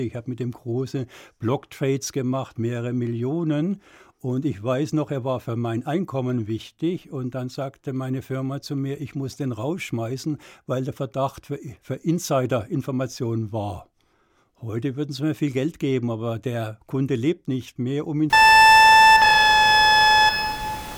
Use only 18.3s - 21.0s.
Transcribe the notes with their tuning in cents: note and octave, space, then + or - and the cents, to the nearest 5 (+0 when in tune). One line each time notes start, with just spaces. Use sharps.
A5 +0
A5 -45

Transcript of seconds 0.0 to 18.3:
Ich habe mit dem große Blocktrades gemacht, mehrere Millionen. Und ich weiß noch, er war für mein Einkommen wichtig. Und dann sagte meine Firma zu mir, ich muss den rausschmeißen, weil der Verdacht für, für Insider-Informationen war. Heute würden sie mir viel Geld geben, aber der Kunde lebt nicht mehr, um ihn